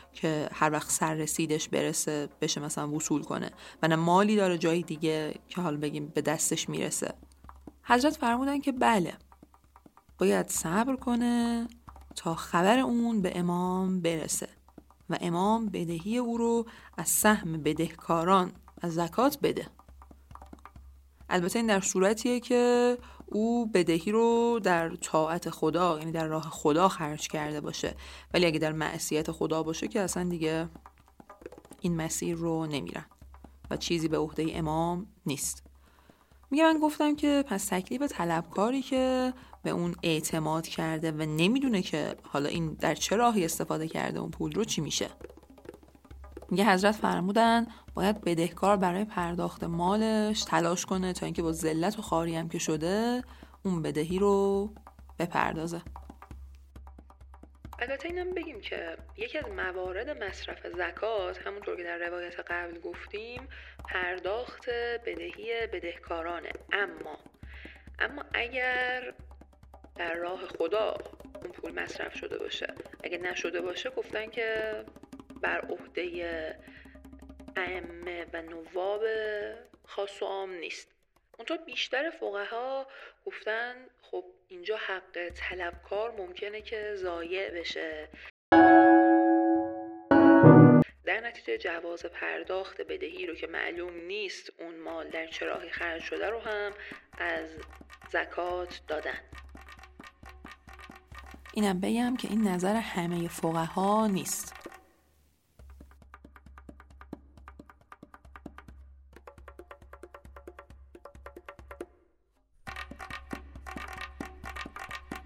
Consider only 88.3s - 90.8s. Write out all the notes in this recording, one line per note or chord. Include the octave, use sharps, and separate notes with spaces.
E4 C#5 F#5 G#5 G#6
C#4 E4 G#5 A#5 F#6
B2 D#3 B3 D4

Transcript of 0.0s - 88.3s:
که هر وقت سر رسیدش برسه بشه مثلا وصول کنه و نه مالی داره جای دیگه که حال بگیم به دستش می‌رسه. حضرت فرمودن که بله باید صبر کنه تا خبر اون به امام برسه و امام بدهی او رو از سهم بدهکاران از زکات بده. البته این در صورتیه که او بدهی رو در طاعت خدا یعنی در راه خدا خرج کرده باشه. ولی اگه در معصیت خدا باشه که اصلا دیگه این مسیر رو نمیرن و چیزی به عهده امام نیست. میگه من گفتم که پس تکلیف طلبکاری که به اون اعتماد کرده و نمی‌دونه که حالا این در چه راهی استفاده کرده اون پول رو چی میشه؟ میگه حضرت فرمودن باید بدهکار برای پرداخت مالش تلاش کنه تا اینکه با ذلت و خاری هم که شده اون بدهی رو بپردازه. البته اینم بگیم که یکی از موارد مصرف زکات همونطور که در روایت قبل گفتیم پرداخت بدهی بدهکارانه. اما اما اگر در راه خدا اون پول مصرف شده باشه اگه نشده باشه گفتن که بر عهده ائمه و نواب خاص و عام نیست. اونطور بیشتر فقها گفتن خب اینجا حق طلبکار ممکنه که ضایع بشه.